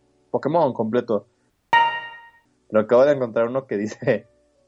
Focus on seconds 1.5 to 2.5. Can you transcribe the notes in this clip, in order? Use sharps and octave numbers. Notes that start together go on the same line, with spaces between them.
A#5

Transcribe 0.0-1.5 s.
Pokémon completo.